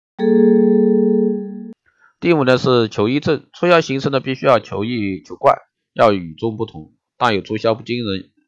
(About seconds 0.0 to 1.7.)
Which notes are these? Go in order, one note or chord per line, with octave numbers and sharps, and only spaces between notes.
G3 A#3 G#4 A4